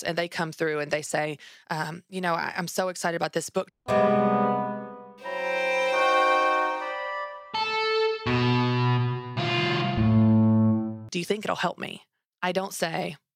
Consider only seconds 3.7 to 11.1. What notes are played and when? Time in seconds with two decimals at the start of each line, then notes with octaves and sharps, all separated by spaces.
3.88 C3 G3 G#3 B3 D#5 E5 D6
5.24 F#3 E4 C5 G5 A#5
5.92 D#4 F#4
6.81 D5 B5
7.55 A4
8.27 B2
9.37 C2 F4
9.97 A2